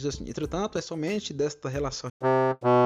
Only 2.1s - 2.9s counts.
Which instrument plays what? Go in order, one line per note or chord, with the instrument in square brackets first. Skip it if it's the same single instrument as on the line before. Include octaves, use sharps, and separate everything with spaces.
[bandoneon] C3
B2